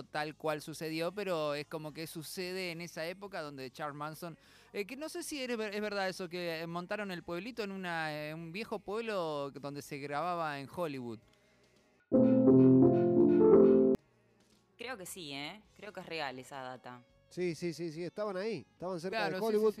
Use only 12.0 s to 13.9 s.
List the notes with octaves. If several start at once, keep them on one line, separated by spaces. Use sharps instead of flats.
B2 A3 C4 E4
C3 F3 C4 G4
A2 F3 C4 E4 F4
F3 A3 D4 F4
A4
E3 A3 C4 E4 G4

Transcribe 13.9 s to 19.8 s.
Creo que sí, ¿eh? Creo que es real esa data. Sí, sí, sí, sí, estaban ahí. Estaban cerca Claro, de Hollywood sí, sí.